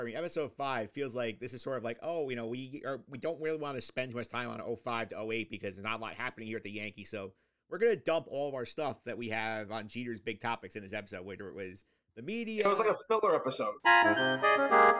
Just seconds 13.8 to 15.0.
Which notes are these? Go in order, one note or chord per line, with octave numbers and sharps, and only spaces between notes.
F4 G#5 A#5 B5
G#2 E4
C3 G6
G#4 D5 D#5
C#4
G#3 A#3 G4 G#4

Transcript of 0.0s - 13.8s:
I mean, episode five feels like this is sort of like, oh, you know, we are we don't really want to spend too much time on 05 to 08 because there's not a lot happening here at the Yankees. So we're gonna dump all of our stuff that we have on Jeter's big topics in this episode, whether it was the media. It was like a filler episode.